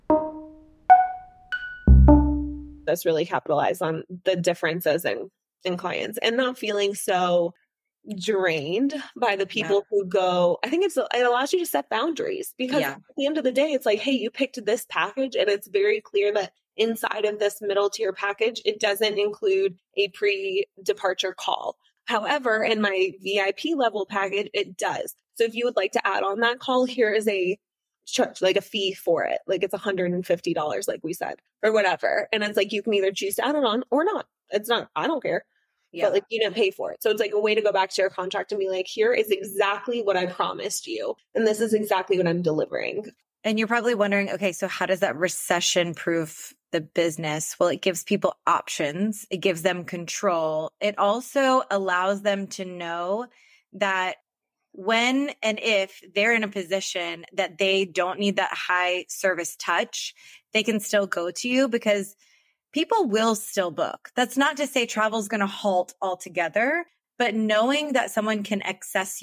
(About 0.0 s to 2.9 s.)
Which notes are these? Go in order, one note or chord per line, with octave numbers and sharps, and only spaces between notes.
D#4
F#5
F#6
C2
D4